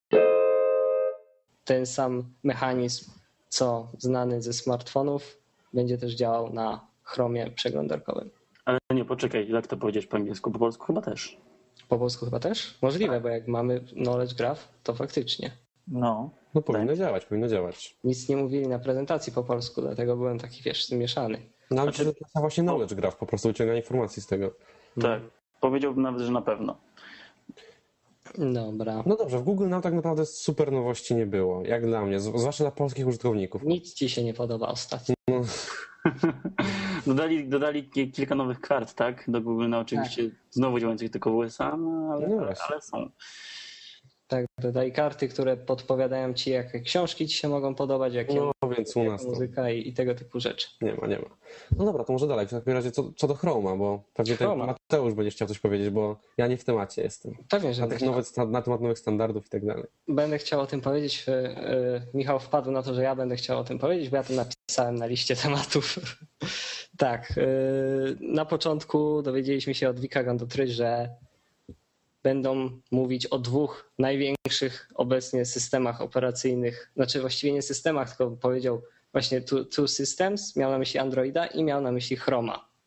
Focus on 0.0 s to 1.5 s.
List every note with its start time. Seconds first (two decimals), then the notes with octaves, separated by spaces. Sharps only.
0.13 A4 C5 D#5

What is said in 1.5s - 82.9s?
ten sam mechanizm, co znany ze smartfonów, będzie też działał na Chromie przeglądarkowym. Ale nie, poczekaj, jak to powiedzieć po angielsku? Po polsku chyba też. Po polsku chyba też? Możliwe, bo jak mamy knowledge graph, to faktycznie. No. No powinno tak. działać, powinno działać. Nic nie mówili na prezentacji po polsku, dlatego byłem taki, wiesz, zmieszany. No ale znaczy... to właśnie knowledge graph, po prostu wyciąganie informacji z tego. Tak, powiedziałbym nawet, że na pewno. Dobra. No dobrze, w Google nam tak naprawdę super nowości nie było, jak dla mnie, zwłaszcza dla polskich użytkowników. Nic ci się nie podoba ostatnio. No. dodali, dodali kilka nowych kart, tak? Do Google, no oczywiście tak. znowu działających tylko w USA, no, ale, no ale są. Tak, dodaj karty, które podpowiadają ci, jakie książki ci się mogą podobać, jakie no, więc u nas muzyka i, i, tego typu rzeczy. Nie ma, nie ma. No dobra, to może dalej. W takim razie co, co do Chroma, bo pewnie Chroma. Mateusz będzie chciał coś powiedzieć, bo ja nie w temacie jestem. Pewnie, że na, tych nowych, na, na temat nowych standardów i tak dalej. Będę chciał o tym powiedzieć. E, e, Michał wpadł na to, że ja będę chciał o tym powiedzieć, bo ja to napisałem na liście tematów. tak. E, na początku dowiedzieliśmy się od Wika Gandotry, że będą mówić o dwóch największych obecnie systemach operacyjnych, znaczy właściwie nie systemach, tylko powiedział właśnie two, two systems, miał na myśli Androida i miał na myśli Chroma.